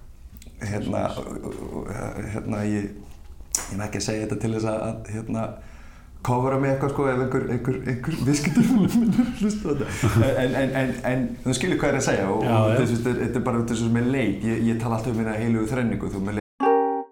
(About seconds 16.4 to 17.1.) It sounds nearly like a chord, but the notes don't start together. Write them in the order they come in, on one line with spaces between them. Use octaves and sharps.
C#4 G4 A#4